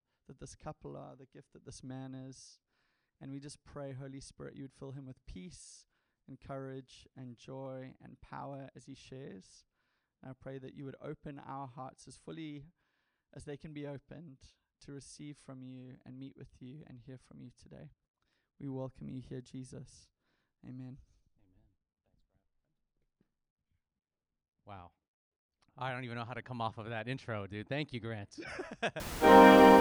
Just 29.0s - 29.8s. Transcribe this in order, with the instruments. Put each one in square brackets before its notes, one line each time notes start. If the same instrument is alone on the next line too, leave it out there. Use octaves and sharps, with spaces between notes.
[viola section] G3 C4 [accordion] A#3 D#4 G5 [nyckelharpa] A#4